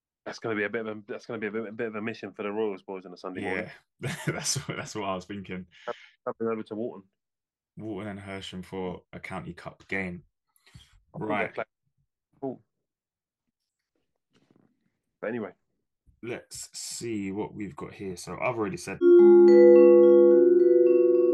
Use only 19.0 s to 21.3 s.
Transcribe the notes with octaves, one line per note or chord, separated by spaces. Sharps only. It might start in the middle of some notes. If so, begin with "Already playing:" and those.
Already playing: C#4 F4
G#3
B4
C#4
F4
F#4
B4
C#4
C#4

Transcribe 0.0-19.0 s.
That's going to be a bit of a. That's going to be a bit, a bit of a mission for the Royals boys on a Sunday morning. yeah, that's what that's what I was thinking. Coming over to Walton. Walton and Hersham for a County Cup game. Right. Cool. But anyway, Let's see what we've got here. So I've already said